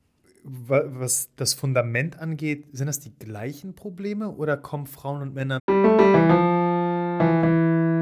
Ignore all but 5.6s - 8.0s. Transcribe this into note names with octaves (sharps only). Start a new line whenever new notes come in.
G3
A3
G3
E3
F3
E3
E3